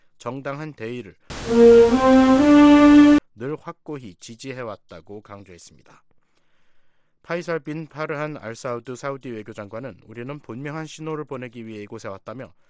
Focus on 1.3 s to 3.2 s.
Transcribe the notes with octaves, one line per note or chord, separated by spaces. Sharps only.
A#3
C4
D4